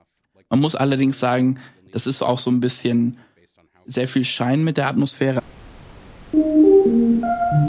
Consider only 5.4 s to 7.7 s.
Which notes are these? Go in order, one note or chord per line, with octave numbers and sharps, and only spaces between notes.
D#4
G4
A#3
F5
D3